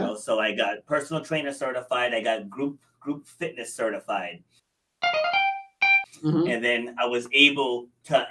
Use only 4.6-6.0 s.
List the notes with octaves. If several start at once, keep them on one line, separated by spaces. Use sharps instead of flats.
F5
D#5
F5
G5
G5